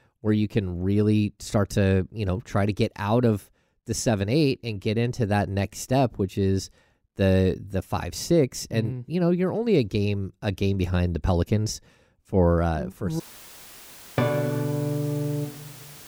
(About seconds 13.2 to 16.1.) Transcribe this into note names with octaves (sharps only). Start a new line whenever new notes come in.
B2 D3 D5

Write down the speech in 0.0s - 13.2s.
where you can really start to, you know, try to get out of the 7-8 and get into that next step which is the the 5-6 and you know, you're only a game a game behind the Pelicans for uh for six.